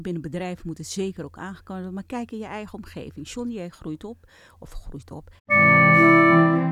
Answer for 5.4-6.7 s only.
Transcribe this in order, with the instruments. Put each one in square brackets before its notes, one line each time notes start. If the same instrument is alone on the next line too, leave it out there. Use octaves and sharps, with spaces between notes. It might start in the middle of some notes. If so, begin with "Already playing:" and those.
[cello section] G#2 C3 E3 [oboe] D5 [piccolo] C#7
[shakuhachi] E4
[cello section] E3 C4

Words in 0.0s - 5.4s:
Binnen bedrijven moet het zeker ook aangekomen worden. Maar kijk in je eigen omgeving. John, jij groeit op, of groeit op.